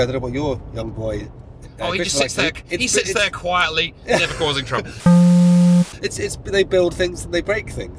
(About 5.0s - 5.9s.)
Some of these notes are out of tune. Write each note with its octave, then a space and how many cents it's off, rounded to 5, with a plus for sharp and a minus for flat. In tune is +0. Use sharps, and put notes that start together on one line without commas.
F3 +15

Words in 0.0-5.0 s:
I don't know what your young boy. uh, oh, he just sits there. likes he sits there quietly, never causing trouble.